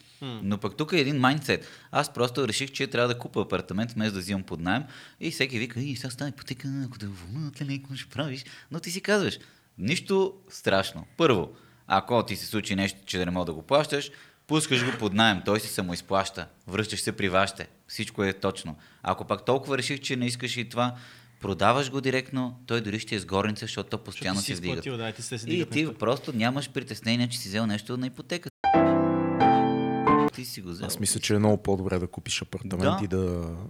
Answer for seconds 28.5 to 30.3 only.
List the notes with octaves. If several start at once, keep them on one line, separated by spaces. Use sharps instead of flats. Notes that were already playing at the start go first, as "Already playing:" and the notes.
G5
G2 E3 C4 E4 E5
C3 A3 E4 G5
D3 A3 C6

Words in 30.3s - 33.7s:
ти си го взел. Аз мисля, че е много по-добре да купиш апартамент Да. и да,